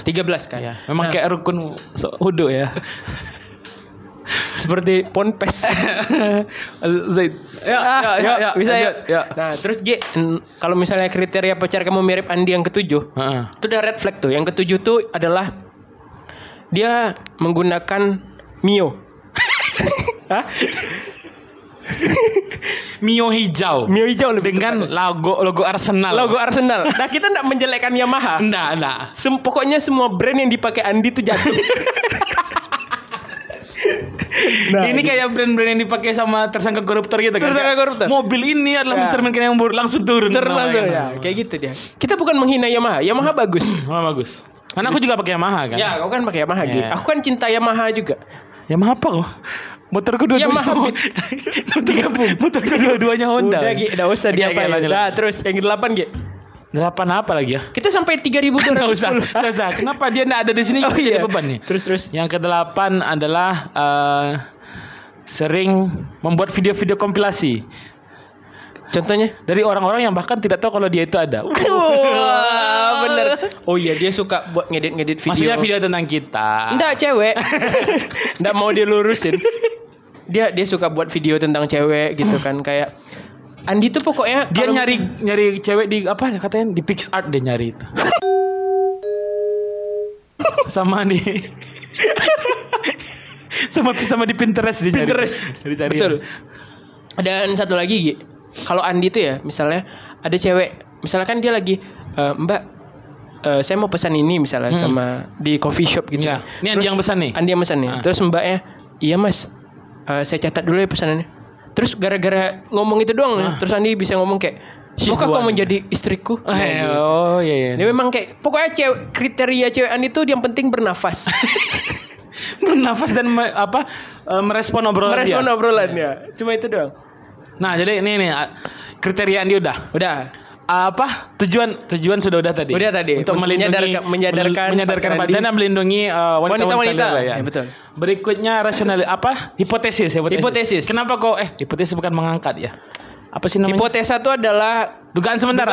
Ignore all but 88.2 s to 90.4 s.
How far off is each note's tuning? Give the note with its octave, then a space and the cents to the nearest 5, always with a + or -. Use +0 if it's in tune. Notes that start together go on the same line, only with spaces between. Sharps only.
G4 -25 F#5 -10
G#4 +5 D#5 -40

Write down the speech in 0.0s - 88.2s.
13 kan. Ya, memang Nah, kayak rukun so, hudu ya. seperti ponpes. Zaid. Ya, Ah, ya, ya, ya, bisa ya. ya. Nah, terus G, kalau misalnya kriteria pacar kamu mirip Andi yang ketujuh, Heeh. itu udah red flag tuh. Yang ketujuh tuh adalah dia menggunakan Mio. Mio hijau Mio hijau lebih dengan tepat. logo logo Arsenal. logo Arsenal. Nah, kita enggak menjelekkan Yamaha. Enggak, enggak. Sem pokoknya semua brand yang dipakai Andi tuh jatuh. Nah, ini kayak brand-brand yang dipakai sama tersangka koruptor gitu kan. Tersangka koruptor. Mobil ini adalah Ya. mencerminkan yang buruk langsung turun. Langsung kan. ya. Kayak gitu dia. Kita bukan menghina Yamaha. Yamaha bagus. Oh, bagus. Karena aku juga pakai Yamaha kan. Ya, kau kan pakai Yamaha gitu. Ya. Aku kan cinta Yamaha juga. Yamaha apa kok? Motorku dua Yamaha Beat. Motorku dua-duanya Honda. Udah, Gi, usah dia apa. Nah, terus yang ke-8, Gi. Delapan apa lagi ya? Kita sampai 3210. Enggak usah. Enggak usah. Kenapa dia enggak ada di sini? Oh iya. beban nih. Terus terus. Yang kedelapan adalah eh, sering membuat video-video kompilasi Contohnya? dari orang-orang yang bahkan tidak tahu kalau dia itu ada. Wah, bener. Oh iya, dia suka buat ngedit-ngedit video. Maksudnya video tentang kita. Enggak, cewek. Enggak mau dilurusin. Dia dia suka buat video tentang cewek gitu kan kayak Andi tuh pokoknya Dia nyari misal- nyari cewek di apa katanya di PixArt dia nyari itu.